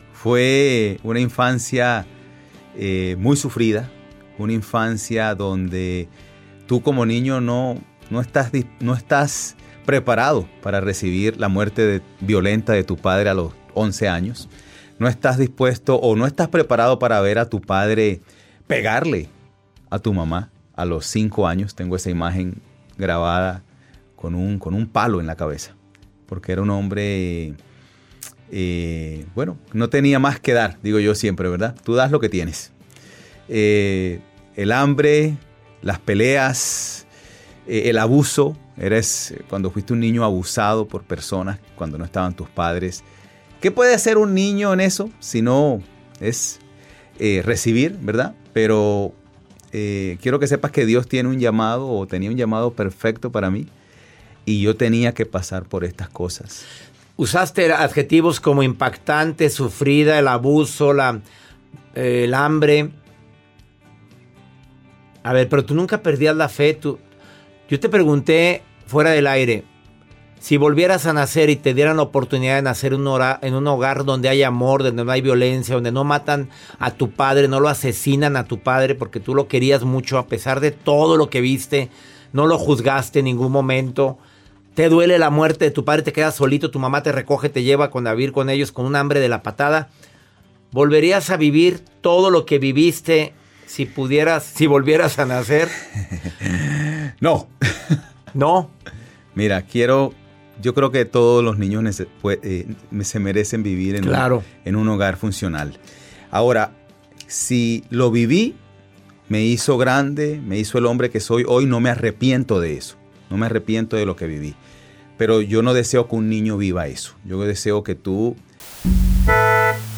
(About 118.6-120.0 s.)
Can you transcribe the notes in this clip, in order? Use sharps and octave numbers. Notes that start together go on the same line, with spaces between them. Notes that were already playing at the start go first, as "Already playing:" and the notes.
F#1 C2
A2 A4 B4 E5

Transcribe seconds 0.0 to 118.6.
Fue una infancia eh, muy sufrida, una infancia donde tú como niño no, no, estás, no estás preparado para recibir la muerte violenta de tu padre a los 11 años. No estás dispuesto o no estás preparado para ver a tu padre pegarle a tu mamá a los cinco años. Tengo esa imagen grabada con un, con un palo en la cabeza, porque era un hombre, eh, bueno, no tenía más que dar, digo yo siempre, ¿verdad? Tú das lo que tienes. Eh, el hambre, las peleas, eh, el abuso, eres cuando fuiste un niño abusado por personas, cuando no estaban tus padres. ¿Qué puede hacer un niño en eso si no es recibir, verdad? Pero eh, quiero que sepas que Dios tiene un llamado o tenía un llamado perfecto para mí y yo tenía que pasar por estas cosas. Usaste adjetivos como impactante, sufrida, el abuso, la, eh, el hambre. A ver, pero tú nunca perdías la fe. Tú... Yo te pregunté fuera del aire, si volvieras a nacer y te dieran la oportunidad de nacer en un hogar donde hay amor, donde no hay violencia, donde no matan a tu padre, no lo asesinan a tu padre porque tú lo querías mucho a pesar de todo lo que viste, no lo juzgaste en ningún momento, te duele la muerte de tu padre, te quedas solito, tu mamá te recoge, te lleva con, a vivir con ellos con un hambre de la patada, ¿volverías a vivir todo lo que viviste si pudieras, si volvieras a nacer? No. No. Mira, quiero yo creo que todos los niños eh, se merecen vivir en, un, en un hogar funcional. Ahora, si lo viví, me hizo grande, me hizo el hombre que soy hoy, no me arrepiento de eso, no me arrepiento de lo que viví. pero yo no deseo que un niño viva eso. Yo deseo que tú